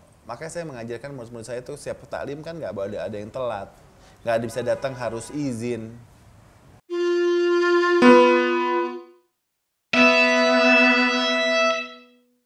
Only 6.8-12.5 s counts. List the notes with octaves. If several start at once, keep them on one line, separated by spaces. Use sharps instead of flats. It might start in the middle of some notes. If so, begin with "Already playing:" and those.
F4
B3
B3 E5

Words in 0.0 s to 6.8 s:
Makanya saya mengajarkan murid-murid saya itu siap taklim kan nggak boleh ada yang telat. Nggak bisa datang harus izin.